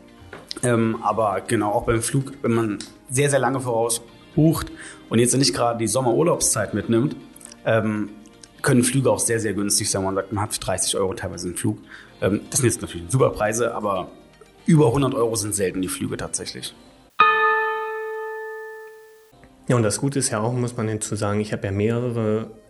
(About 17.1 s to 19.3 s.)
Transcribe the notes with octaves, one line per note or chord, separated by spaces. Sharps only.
A4 D#6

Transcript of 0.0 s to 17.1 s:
Ähm, aber genau, auch beim Flug, wenn man sehr, sehr lange voraus bucht und jetzt nicht gerade die Sommerurlaubszeit mitnimmt, ähm, können Flüge auch sehr, sehr günstig sein. Man sagt, man hat für 30 Euro teilweise einen Flug. Ähm, das sind jetzt natürlich super Preise, aber über 100 Euro sind selten die Flüge tatsächlich.